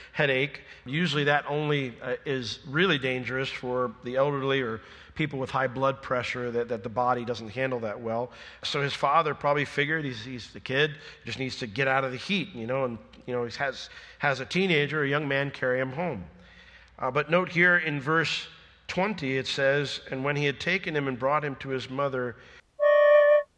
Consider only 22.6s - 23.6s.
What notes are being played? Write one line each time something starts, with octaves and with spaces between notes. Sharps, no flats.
D5 D#5 C#6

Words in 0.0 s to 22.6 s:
headache. Usually, that only uh, is really dangerous for the elderly or people with high blood pressure that, that the body doesn't handle that well. So, his father probably figured he's, he's the kid, just needs to get out of the heat, you know, and you know, he has, has a teenager, a young man, carry him home. Uh, but note here in verse 20, it says, And when he had taken him and brought him to his mother,